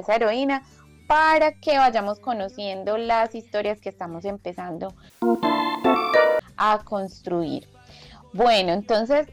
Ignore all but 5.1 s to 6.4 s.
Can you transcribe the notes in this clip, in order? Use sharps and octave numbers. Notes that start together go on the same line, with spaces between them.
A#3 F4
A#3 D4 E4 A5 C6
C4 F4 F#4 A4 E5 A5
D6
A#4 B4 D5 D#5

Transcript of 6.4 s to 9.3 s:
a construir. Bueno, entonces